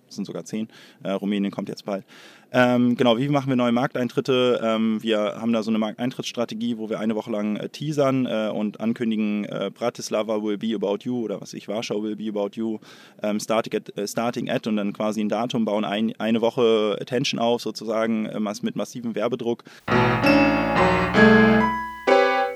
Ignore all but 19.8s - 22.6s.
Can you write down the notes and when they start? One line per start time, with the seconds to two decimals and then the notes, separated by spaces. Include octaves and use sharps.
19.88 A1 B2
20.22 A1 C#4 D4 E7
20.75 A#1 D#2 F#3 C6
21.14 C2 G#3 A3 G#6
21.60 B5
22.07 C4 G4 B4 C#5 C#7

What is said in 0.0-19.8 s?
Das sind sogar zehn. Äh, Rumänien kommt jetzt bald. Ähm, genau, wie machen wir neue Markteintritte? Ähm, wir haben da so eine Markteintrittsstrategie, wo wir eine Woche lang äh, teasern äh, und ankündigen, äh, Bratislava will be about you oder was ich, Warschau will be about you, ähm, starting, at, äh, starting at und dann quasi ein Datum, bauen ein, eine Woche Attention auf sozusagen äh, mit massivem Werbedruck.